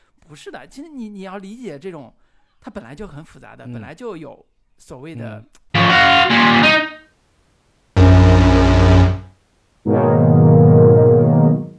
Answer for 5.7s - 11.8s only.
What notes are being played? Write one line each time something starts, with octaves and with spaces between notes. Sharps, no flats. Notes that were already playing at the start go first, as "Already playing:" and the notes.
F3 C#4
F#4 F5
A#2 G3
D#4
A#1 F#2
G#2 B2 D#3 F#3 A#3